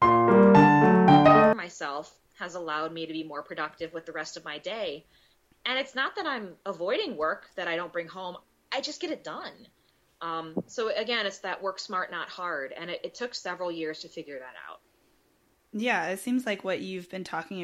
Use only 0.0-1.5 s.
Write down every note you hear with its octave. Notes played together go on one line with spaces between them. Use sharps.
A#2 C6
G3 A#3
D3 A5
F#3 A3
D3 G5
D#5
A3